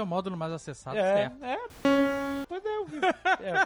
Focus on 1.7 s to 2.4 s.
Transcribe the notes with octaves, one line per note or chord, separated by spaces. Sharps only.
C#4